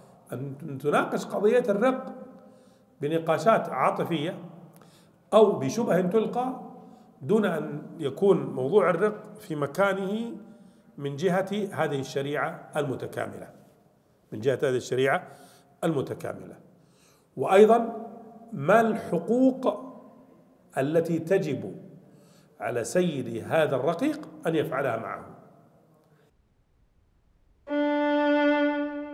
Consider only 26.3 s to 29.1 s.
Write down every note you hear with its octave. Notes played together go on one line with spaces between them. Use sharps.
D4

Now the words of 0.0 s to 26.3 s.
أن تناقش قضية الرق بنقاشات عاطفية أو بشبه تلقى دون أن يكون موضوع الرق في مكانه من جهة هذه الشريعة المتكاملة. من جهة هذه الشريعة المتكاملة. وأيضا ما الحقوق التي تجب على سيد هذا الرقيق أن يفعلها معه؟